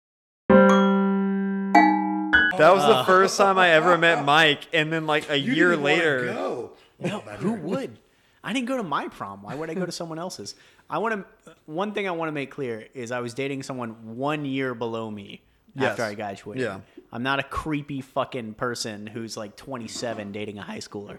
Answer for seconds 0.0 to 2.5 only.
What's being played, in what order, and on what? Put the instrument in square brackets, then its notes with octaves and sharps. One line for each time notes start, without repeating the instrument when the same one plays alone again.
[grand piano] G3 C5
[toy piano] D6
D#4 F5 G#5
[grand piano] F#6 G#6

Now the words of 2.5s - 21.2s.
Oh. That was the first time I ever met Mike, and then like a You year didn't later, Go. No, oh, who would? I didn't go to my prom. Why would I go to someone else's? I want to. One thing I want to make clear is I was dating someone one year below me Yes. after I graduated. Yeah. I'm not a creepy fucking person who's like 27 dating a high schooler.